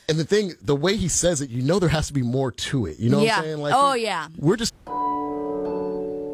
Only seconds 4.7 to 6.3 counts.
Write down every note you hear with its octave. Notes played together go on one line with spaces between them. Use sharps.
D3 B5
D3
F#2
F#2
F#2 A5